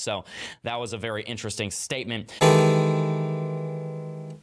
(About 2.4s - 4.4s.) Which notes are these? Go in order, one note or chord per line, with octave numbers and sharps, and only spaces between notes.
D#3 E3 G#3 D#4 G4 A4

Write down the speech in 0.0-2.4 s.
So that was a very interesting statement.